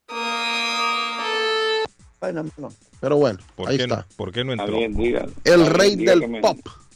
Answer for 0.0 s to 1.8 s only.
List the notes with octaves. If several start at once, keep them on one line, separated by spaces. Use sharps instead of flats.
A#3 D#6
A4